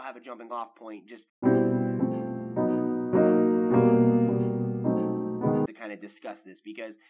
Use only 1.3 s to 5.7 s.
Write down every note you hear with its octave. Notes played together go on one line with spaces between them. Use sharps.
B2 G3 C4 E4
F3 A3 C4
F#3 B3 D#4
F#3 A#3 D#4
B2 G3 A#3
B2 G3 A#3
F#3 A3 C4 D#4
D#3 G#3 B3